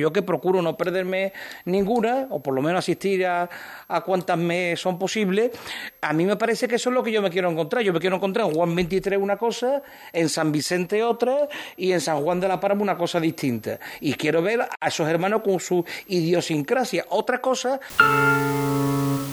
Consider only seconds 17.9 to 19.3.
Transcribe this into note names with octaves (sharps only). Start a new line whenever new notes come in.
C#3 A4 F6